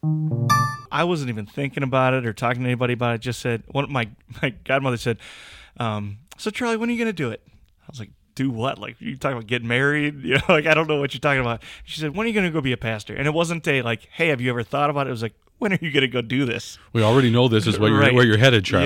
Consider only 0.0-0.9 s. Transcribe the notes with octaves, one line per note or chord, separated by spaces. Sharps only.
D#3
A#2 C#3
A5 D6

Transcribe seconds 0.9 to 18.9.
I wasn't even thinking about it or talking to anybody about it. Just said one. My my godmother said, um, "So Charlie, when are you going to do it?" I was like, do what? Like you talking about getting married? You know, like I don't know what you're talking about. She said, "When are you going to go be a pastor?" And it wasn't a like, "Hey, have you ever thought about it?" It was like, when are you going to go do this? We already know this is where you're, where you're headed, Charlie.